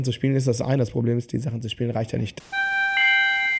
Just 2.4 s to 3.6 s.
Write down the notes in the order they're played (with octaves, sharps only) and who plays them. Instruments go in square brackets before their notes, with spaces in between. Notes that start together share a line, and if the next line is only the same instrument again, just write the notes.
[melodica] G5
[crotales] C7 F#7